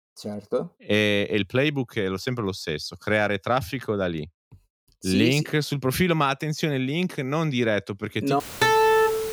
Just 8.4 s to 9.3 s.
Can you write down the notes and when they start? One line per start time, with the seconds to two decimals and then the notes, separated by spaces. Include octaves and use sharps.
8.62 A4